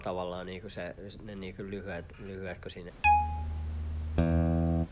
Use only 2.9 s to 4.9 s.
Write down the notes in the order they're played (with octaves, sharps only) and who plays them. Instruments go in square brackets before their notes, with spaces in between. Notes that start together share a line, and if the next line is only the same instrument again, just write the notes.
[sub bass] D#2 [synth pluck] G#5
[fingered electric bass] E2